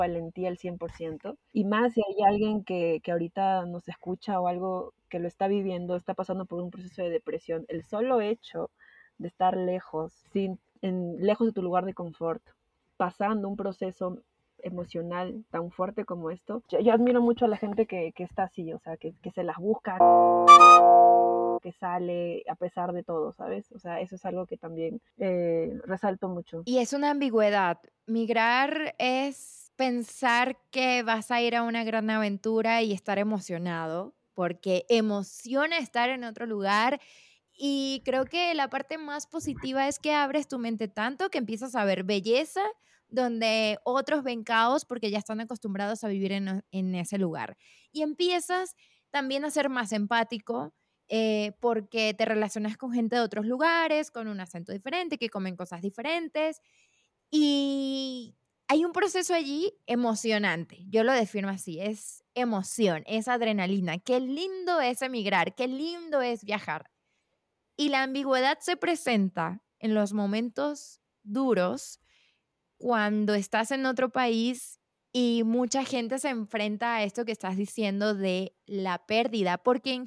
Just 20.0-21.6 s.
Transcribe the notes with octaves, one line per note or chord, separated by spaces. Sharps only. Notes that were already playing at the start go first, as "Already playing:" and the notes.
Already playing: A#2 F3 A#3
D6
A#2 F3 A#3 D#6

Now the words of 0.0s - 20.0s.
valentía el 100%, y más si hay alguien que, que ahorita nos escucha o algo que lo está viviendo, está pasando por un proceso de depresión, el solo hecho de estar lejos, sin, en, lejos de tu lugar de confort, pasando un proceso emocional tan fuerte como esto. Yo, admiro mucho a la gente que, está así, o sea, que, se las busca,